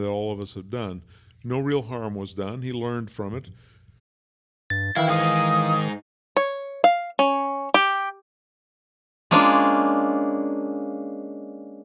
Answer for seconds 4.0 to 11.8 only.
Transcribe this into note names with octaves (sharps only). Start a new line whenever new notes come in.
G2 A6
D#3 E3 E4 F5 G5
G#2 D#4 D#6
C#5
F5
C#4
G4
G#3 A#3 C#4 D4 F4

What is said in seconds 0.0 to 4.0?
that all of us have done. No real harm was done. He learned from it.